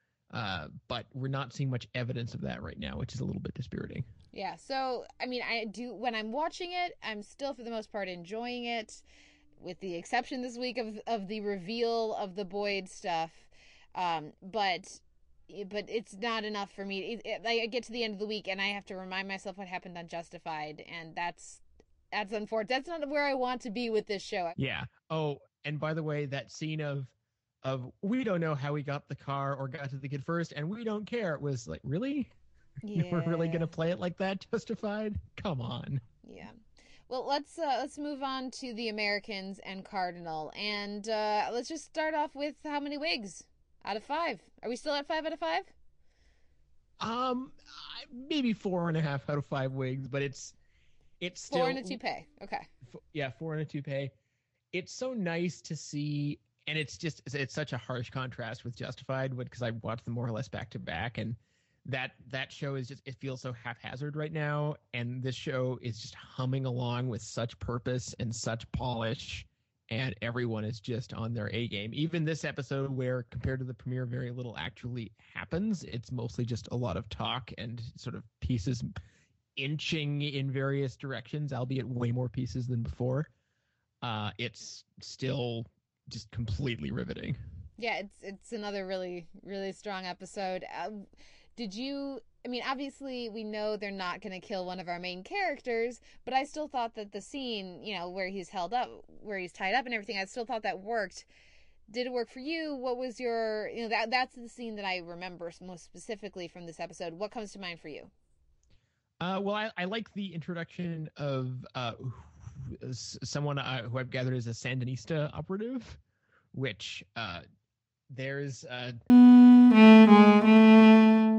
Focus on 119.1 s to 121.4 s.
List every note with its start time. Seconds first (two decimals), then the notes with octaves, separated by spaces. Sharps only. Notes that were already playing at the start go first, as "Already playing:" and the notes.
Already playing: B3
119.73 A3
120.09 G#3
120.44 A3